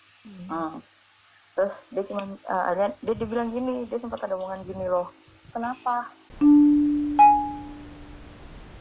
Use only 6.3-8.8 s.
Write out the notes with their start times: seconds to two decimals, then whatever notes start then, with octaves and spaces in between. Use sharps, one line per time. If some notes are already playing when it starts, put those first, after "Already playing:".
6.41 D4
7.19 G#5